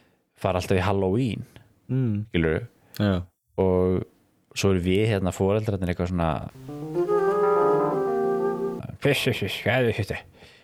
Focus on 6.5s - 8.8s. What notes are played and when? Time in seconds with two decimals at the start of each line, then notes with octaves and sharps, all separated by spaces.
6.55 C3
6.69 D3
6.82 D#3
6.95 F3 F4
7.07 F3 G#4
7.19 G4
7.28 G3
7.32 G#4
7.43 G3
7.56 F3
7.62 D3
7.67 D#3
7.80 D3
7.91 C4 G4
8.07 A#3
8.24 F3
8.40 F3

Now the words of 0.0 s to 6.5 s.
fara alltaf í Halloween mm. skilur Já, og svo erum við hérna fóreldrarnir eitthvað svona